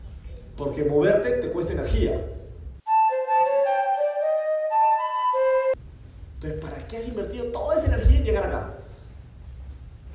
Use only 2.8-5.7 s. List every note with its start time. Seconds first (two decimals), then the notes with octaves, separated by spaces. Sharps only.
2.87 A5
3.11 C5
3.27 A5
3.45 C#5
3.65 G5
3.97 D5
4.21 D#5
4.70 A5
4.98 B5
5.33 C5